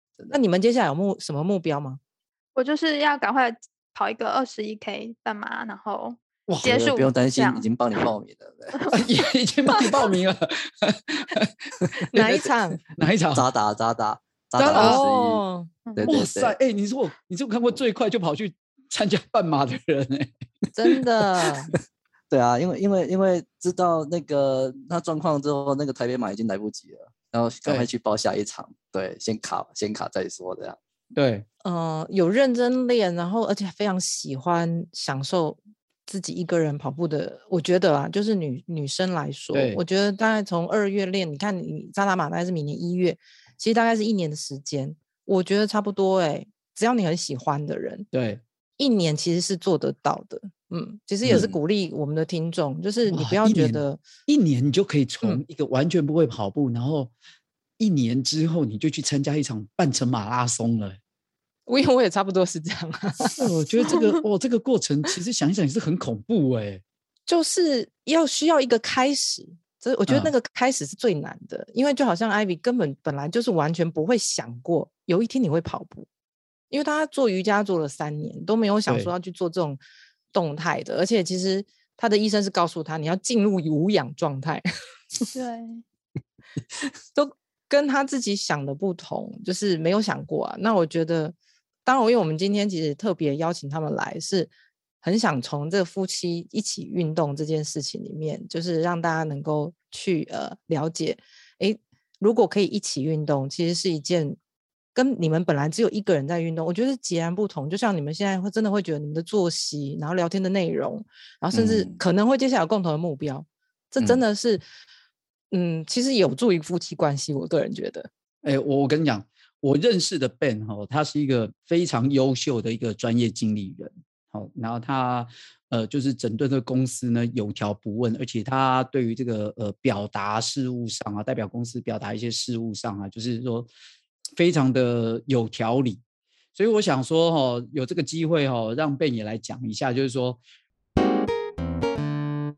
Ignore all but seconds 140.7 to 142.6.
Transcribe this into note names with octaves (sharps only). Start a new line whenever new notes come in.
G3 G#3 A#3 C4 D#4 F#4
G#4 A#4
E2 C4
A#3 C#4 A#4
D3 A3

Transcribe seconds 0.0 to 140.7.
真的。那你们接下来有目什么目标吗？我就是要赶快 跑一个二十一 K 半马，然后 结束。不用担心 已经帮你报名了，已经帮你报名了。哪一场？哪一场？渣打，渣打，渣打二十一。哇塞！哎，你是我，你是我看过最快就跑去参加半马的人哎，真的。对啊，因为因为因为知道那个那状况之后，那个台北马已经来不及了，然后赶快去报下一场。对，对，先卡先卡再说这样。对，呃，有认真练，然后而且非常喜欢享受自己一个人跑步的。我觉得啊，就是女女生来说，我觉得大概从二月练，你看你扎打马大概是明年一月，其实大概是一年的时间。我觉得差不多哎、欸，只要你很喜欢的人，对。一年其实是做得到的。嗯，其实也是鼓励我们的听众，嗯、就是你不要觉得一年，你就可以从一个完全不会跑步，嗯、然后一年之后你就去参加一场半程马拉松了。我因为我也差不多是这样啊。我觉得这个哦，这个过程其实想一想也是很恐怖哎、欸，就是要需要一个开始。所以我觉得那个开始是最难的，嗯、因为就好像 Ivy 根本本来就是完全不会想过有一天你会跑步，因为他做瑜伽做了三年都没有想说要去做这种动态的，而且其实他的医生是告诉他你要进入无氧状态，对，都跟他自己想的不同，就是没有想过啊。那我觉得，当然，因为我们今天其实特别邀请他们来是。很想从这个夫妻一起运动这件事情里面，就是让大家能够去呃了解，诶，如果可以一起运动，其实是一件跟你们本来只有一个人在运动，我觉得截然不同。就像你们现在会真的会觉得你们的作息，然后聊天的内容，然后甚至可能会接下来有共同的目标，嗯、这真的是，嗯，嗯，其实有助于夫妻关系。我个人觉得，诶，我我跟你讲，我认识的 Ben 哈，他是一个非常优秀的一个专业经理人。好，然后他呃，就是整顿的公司呢有条不紊，而且他对于这个呃表达事务上啊，代表公司表达一些事务上啊，就是说非常的有条理。所以我想说哈、有这个机会哈、让 Ben 也来讲一下，就是说